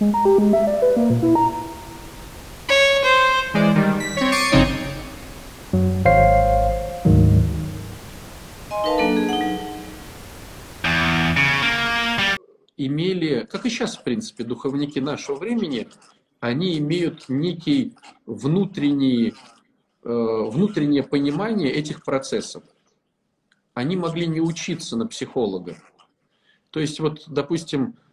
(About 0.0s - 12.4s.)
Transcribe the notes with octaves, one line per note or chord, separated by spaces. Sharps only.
G#3
A#5
G4
G#3
E5
D5
B4
A#3
A#2
E4
A#5
C#5
C5
E3 G#3 D5
D#3 G3
B6
C4 C#5
C#6 D6 A6 C7 C#7 D#7
G1 C#3 F3 C4 D#4 C#5
F#2 F#3
G#1 C5 C#5 F5 C7
D2 G#2 D#3 F#3
D#5 G#5 C6
D#4 A#4 B4 F5 A5
F#3 A#3 D4 A4
G#4
D#4 F#5
F#3
E2
C#3
A#3
G3